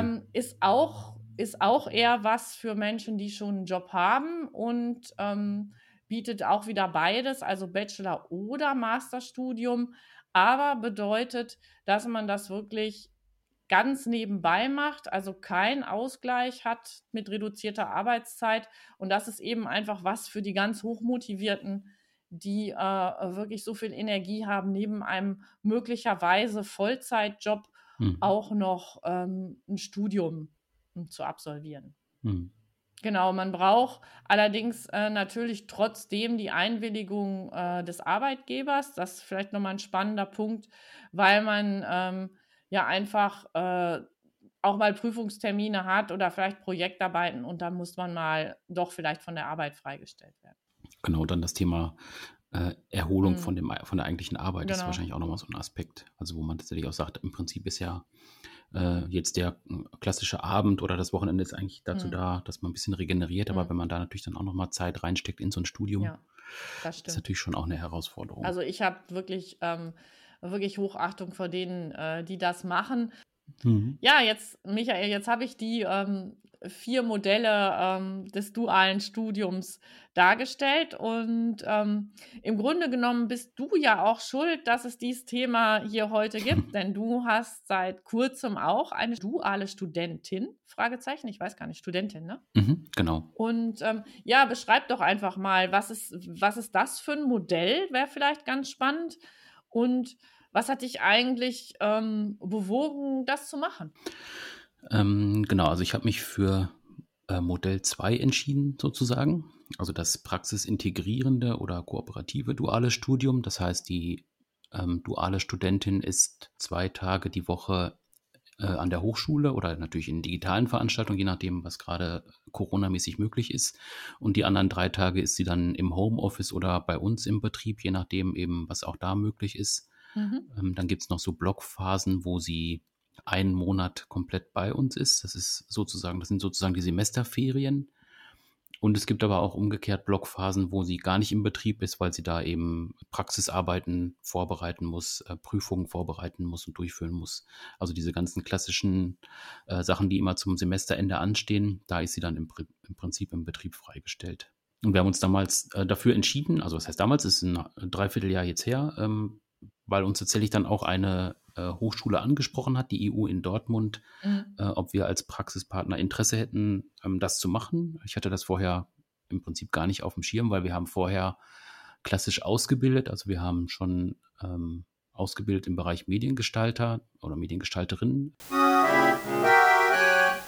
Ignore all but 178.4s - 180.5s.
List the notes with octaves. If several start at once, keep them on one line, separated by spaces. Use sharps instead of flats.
C#4 F#4 D#6
A#2 C#3 G3 E4 G4 E5
A#2 C#3 G#3
F#4 G4 A#4 E5 G5
F#3 G4 C#5 G5 G#5 F#6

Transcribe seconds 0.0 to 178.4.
Ähm, ist, auch, ist auch eher was für Menschen, die schon einen Job haben und ähm, bietet auch wieder beides, also Bachelor- oder Masterstudium, aber bedeutet, dass man das wirklich ganz nebenbei macht, also keinen Ausgleich hat mit reduzierter Arbeitszeit. Und das ist eben einfach was für die ganz hochmotivierten die äh, wirklich so viel Energie haben, neben einem möglicherweise Vollzeitjob mhm. auch noch ähm, ein Studium um, zu absolvieren. Mhm. Genau, man braucht allerdings äh, natürlich trotzdem die Einwilligung äh, des Arbeitgebers. Das ist vielleicht nochmal ein spannender Punkt, weil man ähm, ja einfach äh, auch mal Prüfungstermine hat oder vielleicht Projektarbeiten und dann muss man mal doch vielleicht von der Arbeit freigestellt werden. Genau, dann das Thema äh, Erholung mhm. von, dem, von der eigentlichen Arbeit genau. ist wahrscheinlich auch nochmal so ein Aspekt. Also wo man tatsächlich auch sagt, im Prinzip ist ja äh, jetzt der klassische Abend oder das Wochenende ist eigentlich dazu mhm. da, dass man ein bisschen regeneriert. Aber mhm. wenn man da natürlich dann auch nochmal Zeit reinsteckt in so ein Studium, ja, das ist natürlich schon auch eine Herausforderung. Also ich habe wirklich, ähm, wirklich Hochachtung vor denen, äh, die das machen. Mhm. Ja, jetzt, Michael, jetzt habe ich die ähm, vier Modelle ähm, des dualen Studiums dargestellt. Und ähm, im Grunde genommen bist du ja auch schuld, dass es dieses Thema hier heute gibt, denn du hast seit kurzem auch eine duale Studentin. Fragezeichen, ich weiß gar nicht, Studentin, ne? Mhm, genau. Und ähm, ja, beschreib doch einfach mal, was ist, was ist das für ein Modell? Wäre vielleicht ganz spannend. Und was hat dich eigentlich ähm, bewogen, das zu machen? Ähm, genau, also ich habe mich für äh, Modell 2 entschieden, sozusagen. Also das praxisintegrierende oder kooperative duale Studium. Das heißt, die ähm, duale Studentin ist zwei Tage die Woche äh, an der Hochschule oder natürlich in digitalen Veranstaltungen, je nachdem, was gerade Corona-mäßig möglich ist. Und die anderen drei Tage ist sie dann im Homeoffice oder bei uns im Betrieb, je nachdem eben, was auch da möglich ist. Mhm. Ähm, dann gibt's noch so Blockphasen, wo sie einen Monat komplett bei uns ist. Das ist sozusagen, das sind sozusagen die Semesterferien. Und es gibt aber auch umgekehrt Blockphasen, wo sie gar nicht im Betrieb ist, weil sie da eben Praxisarbeiten vorbereiten muss, äh, Prüfungen vorbereiten muss und durchführen muss. Also diese ganzen klassischen äh, Sachen, die immer zum Semesterende anstehen, da ist sie dann im, im Prinzip im Betrieb freigestellt. Und wir haben uns damals äh, dafür entschieden, also was heißt damals, ist ein Dreivierteljahr jetzt her, ähm, weil uns tatsächlich dann auch eine äh, Hochschule angesprochen hat, die EU in Dortmund, mhm. äh, ob wir als Praxispartner Interesse hätten, ähm, das zu machen. Ich hatte das vorher im Prinzip gar nicht auf dem Schirm, weil wir haben vorher klassisch ausgebildet. Also wir haben schon ähm, ausgebildet im Bereich Mediengestalter oder Mediengestalterin.